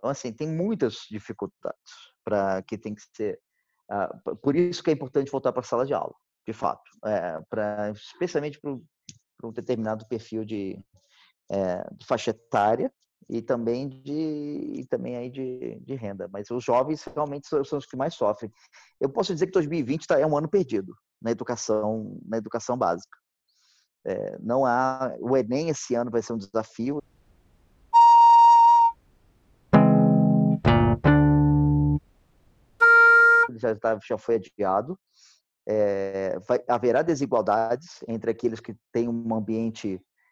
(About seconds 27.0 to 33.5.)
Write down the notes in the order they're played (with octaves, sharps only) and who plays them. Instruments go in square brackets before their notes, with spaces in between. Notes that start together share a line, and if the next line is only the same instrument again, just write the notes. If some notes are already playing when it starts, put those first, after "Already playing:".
[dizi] A#5
[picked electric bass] C#3 E3 G#3 C4
G1 D2 A#2
D2 D3 F#3 D4
[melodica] A#4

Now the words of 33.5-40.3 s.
ele já tá, já foi adiado. É, vai, haverá desigualdades entre aqueles que têm um ambiente